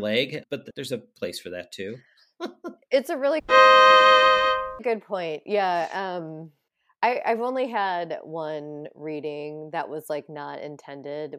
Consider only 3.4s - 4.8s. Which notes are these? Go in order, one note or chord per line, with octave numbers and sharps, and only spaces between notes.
C5 D#5